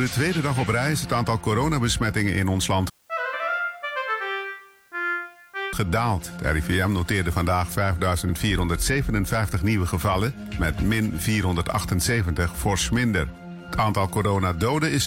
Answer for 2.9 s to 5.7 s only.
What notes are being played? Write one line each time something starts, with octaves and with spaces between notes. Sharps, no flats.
E5
B4
C5
D5
E5
F5
D5
C5
A4
G4
F4
G4